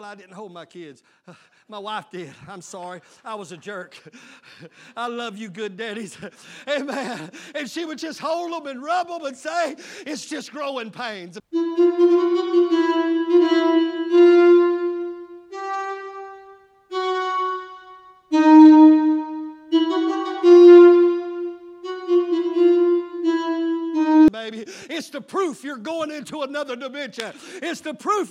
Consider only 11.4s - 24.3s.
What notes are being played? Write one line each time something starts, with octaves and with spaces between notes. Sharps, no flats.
E4
F4
F4
F4
F#4
F#4
F4
E4
F4
E4
F4
G4
F#4
D#4
E4
F#4
G4
F#4
F4
F#4
F4
E4
F4
E4
D#4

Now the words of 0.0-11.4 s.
I didn't hold my kids. My wife did. I'm sorry. I was a jerk. I love you, good daddies. Amen. And she would just hold them and rub them and say, It's just growing pains,